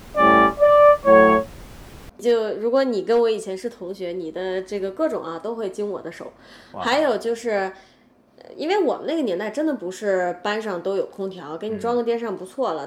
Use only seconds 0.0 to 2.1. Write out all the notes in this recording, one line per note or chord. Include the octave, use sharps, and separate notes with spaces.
A2 G3 C#4 D5
D5
A2 F#3 A3 C#5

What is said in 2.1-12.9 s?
就如果你跟我以前是同学，你的这个各种啊都会经我的手。还有就是，因为我们那个年代真的不是班上都有空调，给你装个电扇不错了。